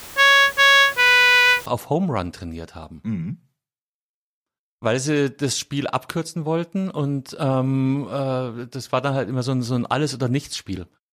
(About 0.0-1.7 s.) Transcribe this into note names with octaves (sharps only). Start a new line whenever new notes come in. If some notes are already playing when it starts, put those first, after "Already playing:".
C#5
C#5
B4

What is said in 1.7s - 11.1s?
auf Home Run trainiert haben. Mhm. Weil sie das Spiel abkürzen wollten und ähm, äh, das war dann halt immer so ein, so ein Alles- oder Nichts-Spiel.